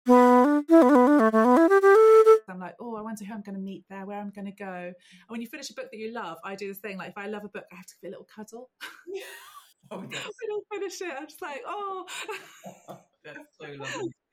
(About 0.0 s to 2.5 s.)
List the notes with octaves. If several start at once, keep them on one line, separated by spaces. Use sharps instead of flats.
B3
D4
E4
B3
D4
B3
D4
A3
A3
B3
E4
G4
G4
A4
A4